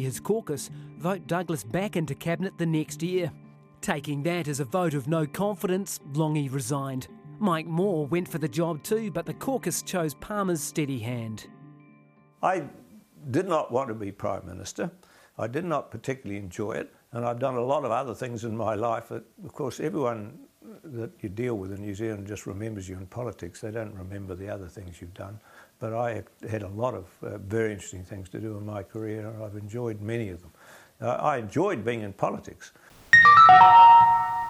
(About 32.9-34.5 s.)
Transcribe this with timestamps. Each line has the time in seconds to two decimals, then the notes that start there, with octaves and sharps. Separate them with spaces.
33.13 A#6
33.25 D6
33.37 E6
33.49 F#5
33.61 A#5